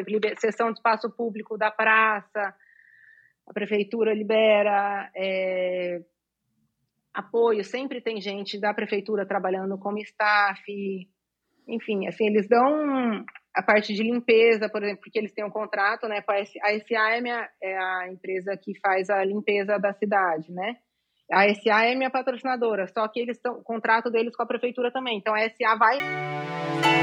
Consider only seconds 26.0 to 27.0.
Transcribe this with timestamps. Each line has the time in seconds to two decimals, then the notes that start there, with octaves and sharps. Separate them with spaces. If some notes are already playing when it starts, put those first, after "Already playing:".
Already playing: D3 F#4 D5 F#5
26.35 E3
26.83 E4 B4 F#5 A5